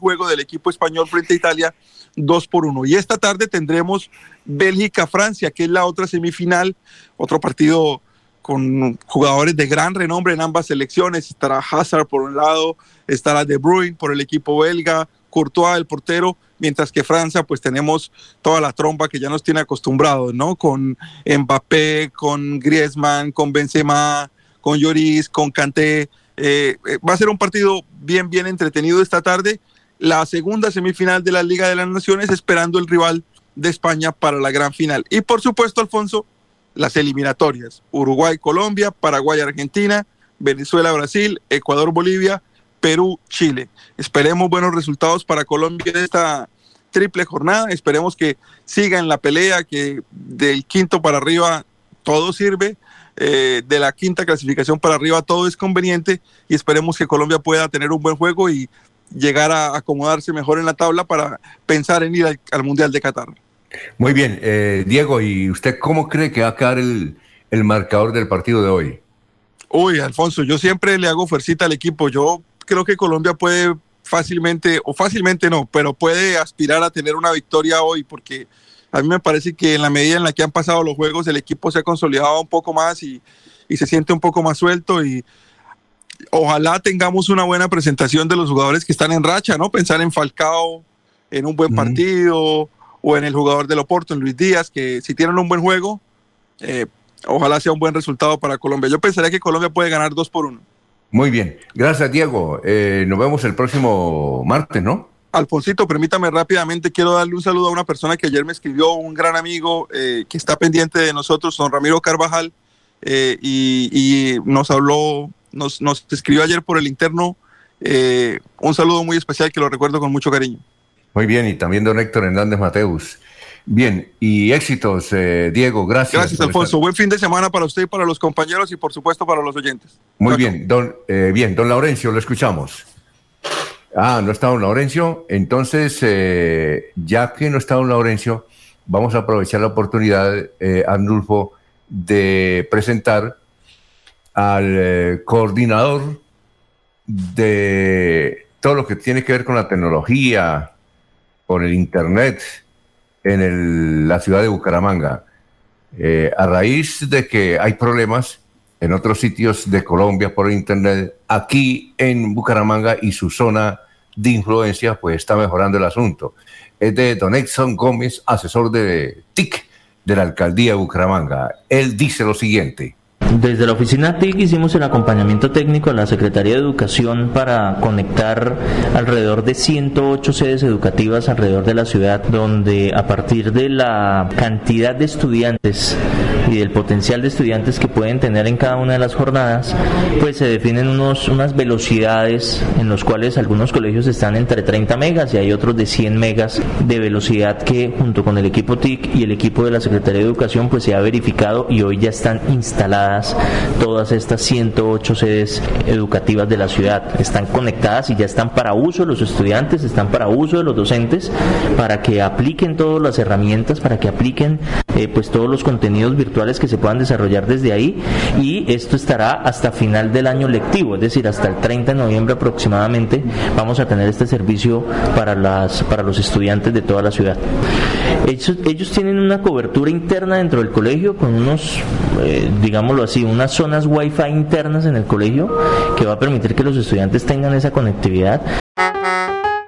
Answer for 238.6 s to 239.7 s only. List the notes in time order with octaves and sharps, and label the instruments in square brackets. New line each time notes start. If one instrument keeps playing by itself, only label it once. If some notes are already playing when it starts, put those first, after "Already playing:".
[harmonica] F#3 [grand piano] G#4
[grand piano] G4
[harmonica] F#3
[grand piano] G4
G#4